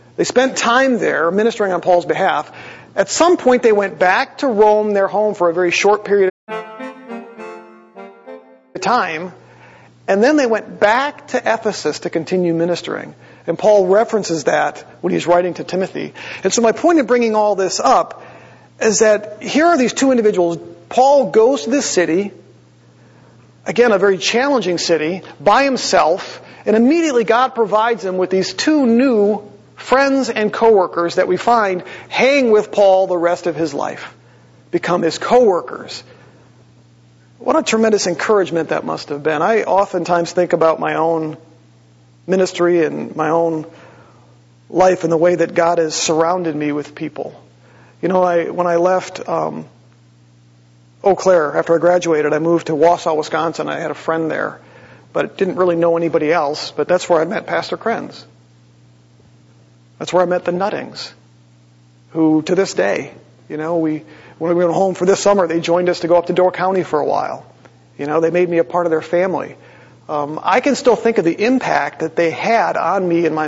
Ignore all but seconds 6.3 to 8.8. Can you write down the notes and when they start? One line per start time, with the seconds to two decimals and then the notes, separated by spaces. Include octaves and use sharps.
6.48 F3 A3
6.78 A3 C4
7.07 G3 A#3
7.37 F3 A3
7.95 G3 A#3
8.25 A3 C4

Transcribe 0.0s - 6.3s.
They spent time there ministering on Paul's behalf. At some point they went back to Rome, their home, for a very short period